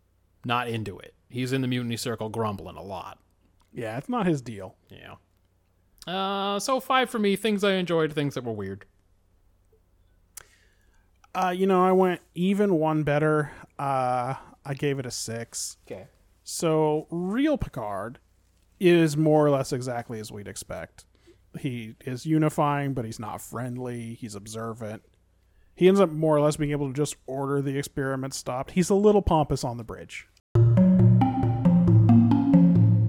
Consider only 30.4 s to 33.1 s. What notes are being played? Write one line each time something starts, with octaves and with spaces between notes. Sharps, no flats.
A#2
F#3
A#2
C4
A#2
F3
A2
A#3
C#4
F3
A2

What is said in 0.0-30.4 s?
Not into it. He's in the mutiny circle grumbling a lot. Yeah, it's not his deal. Yeah. Uh, so five for me. Things I enjoyed, things that were weird. Uh, you know, I went even one better. Uh, I gave it a six. Okay. So, real Picard is more or less exactly as we'd expect. He is unifying, but he's not friendly. He's observant. He ends up more or less being able to just order the experiment stopped. He's a little pompous on the bridge.